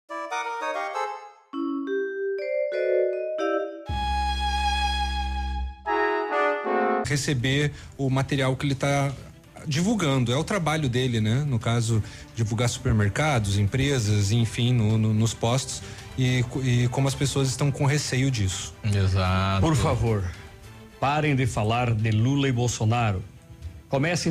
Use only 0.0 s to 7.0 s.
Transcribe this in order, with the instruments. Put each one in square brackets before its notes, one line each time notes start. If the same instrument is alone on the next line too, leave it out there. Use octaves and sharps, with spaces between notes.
[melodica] E4 D5
A#4 F#5 D6 D#6
A#4
D#4 C#5 D#6
G4 D#5 F5 C#6
G#4 A4 C5 E6
[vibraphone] C#4 E4
G4
C5 D5
F#4 A4 B4 C5 D5 D#5
D#5
E4 G4 D5 D#5 F5 E6
[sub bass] C2 [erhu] G#5
[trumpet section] E4 F#4 G#4 E5 G#5 A#5
D4 F#4 G#4
A3 A#3 C4 F#4 G#4 A4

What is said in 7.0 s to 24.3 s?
receber o material que ele está divulgando, é o trabalho dele, né? No caso, divulgar supermercados, empresas, enfim, no- no- nos postos e, e como as pessoas estão com receio disso. Exato. Por favor, parem de falar de Lula e Bolsonaro. Comecem